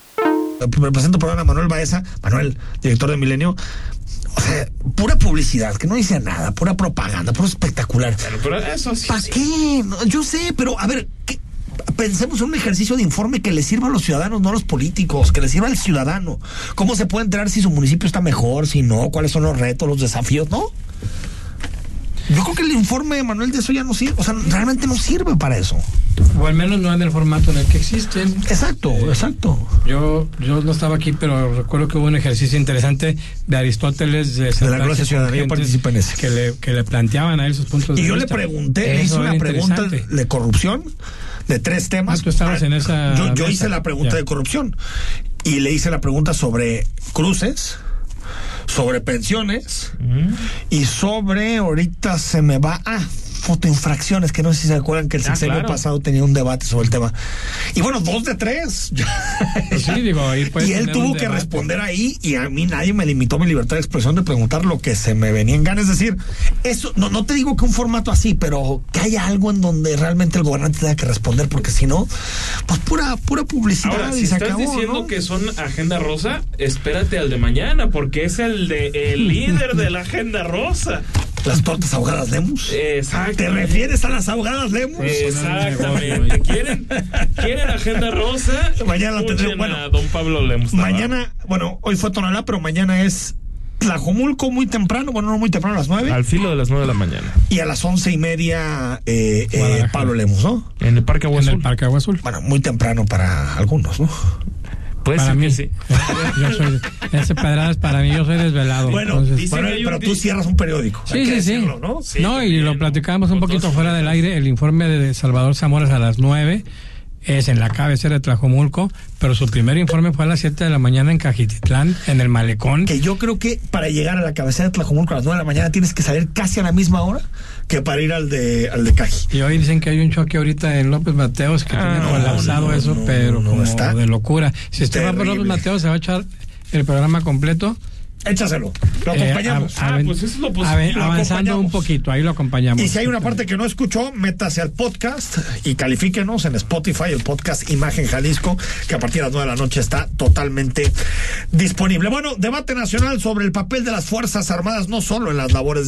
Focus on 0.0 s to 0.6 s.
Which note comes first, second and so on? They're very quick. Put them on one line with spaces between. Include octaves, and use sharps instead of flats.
A4 F4 D#4